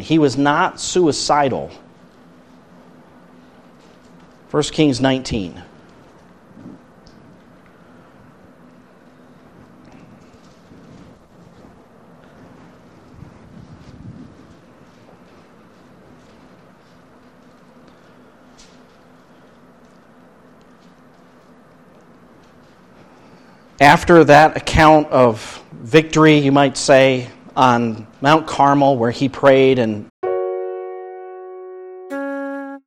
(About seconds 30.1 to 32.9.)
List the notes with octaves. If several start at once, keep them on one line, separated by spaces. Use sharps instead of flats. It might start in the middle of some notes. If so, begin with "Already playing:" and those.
F#4 A#4 C#5
C#4